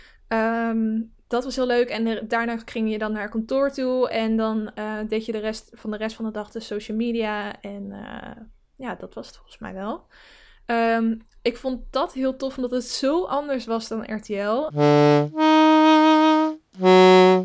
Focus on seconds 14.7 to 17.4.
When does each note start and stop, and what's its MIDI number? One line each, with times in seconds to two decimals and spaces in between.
14.71 15.22 50
15.32 16.50 63
16.78 17.40 54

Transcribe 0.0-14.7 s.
Um, dat was heel leuk. En daarna ging je dan naar kantoor toe. En dan uh, deed je de rest van de rest van de dag de social media. En uh, ja, dat was het volgens mij wel. Um, ik vond dat heel tof, omdat het zo anders was dan RTL.